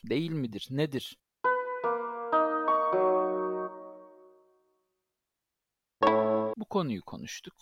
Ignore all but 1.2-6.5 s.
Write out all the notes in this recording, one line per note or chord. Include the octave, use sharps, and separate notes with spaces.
B4
A#3
D#4
C#6
F#3
A2 E4 C#5